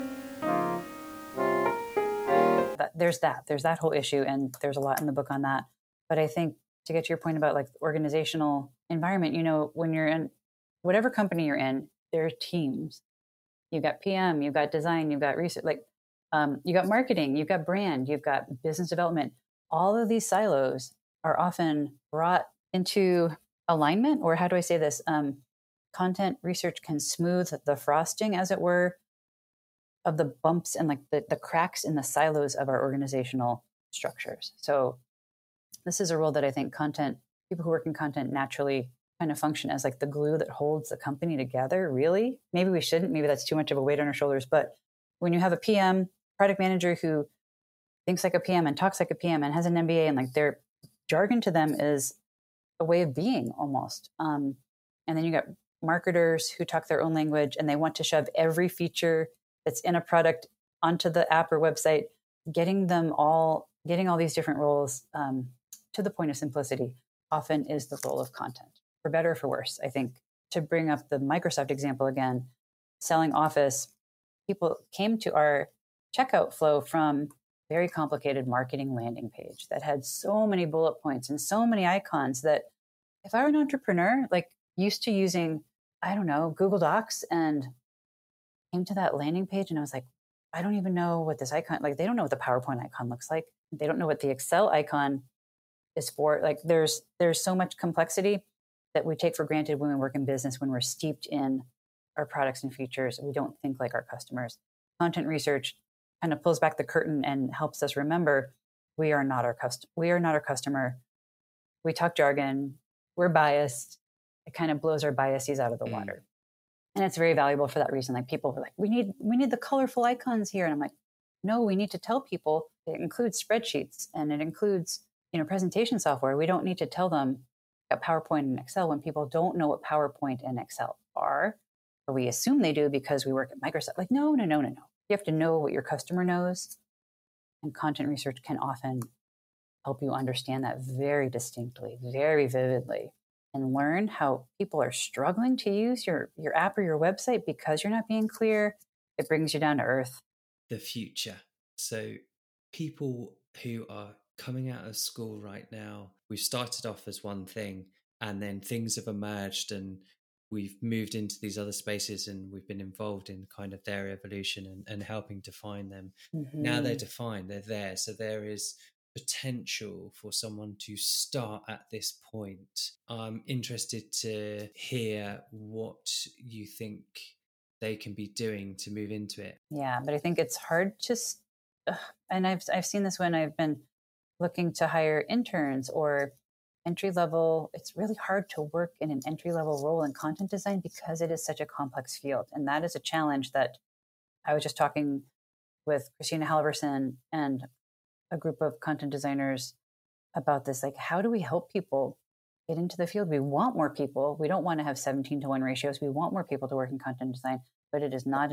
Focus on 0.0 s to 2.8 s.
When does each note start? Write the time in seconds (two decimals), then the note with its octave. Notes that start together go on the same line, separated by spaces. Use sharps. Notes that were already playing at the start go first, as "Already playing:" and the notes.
Already playing: C4 C#4
0.42 C#3 F3 A#3 D#4 F4
1.35 C3 G3 C#4 F4
1.66 A#4
1.97 G#4
2.27 D#3 G3 A#3 C#4 F4 G4
2.58 C5